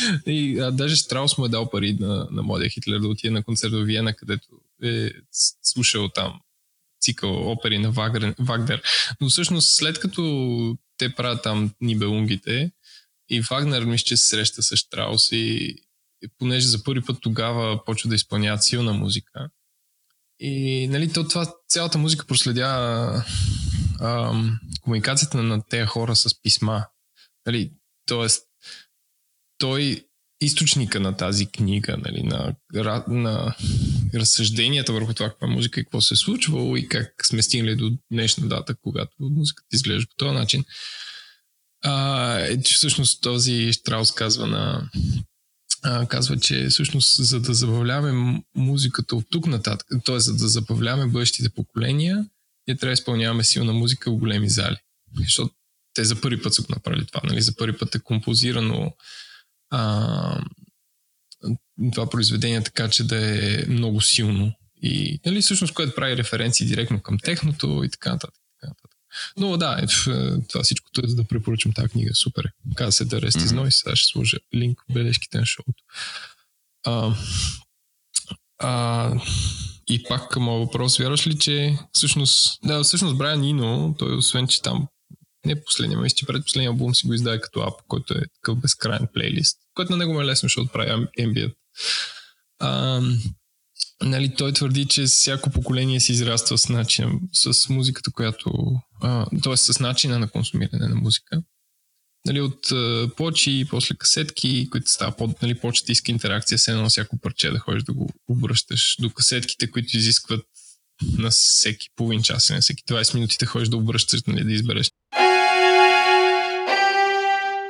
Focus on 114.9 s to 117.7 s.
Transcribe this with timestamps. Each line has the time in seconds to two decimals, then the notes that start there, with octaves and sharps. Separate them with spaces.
115.14 F#4 F5 G#5
116.68 G4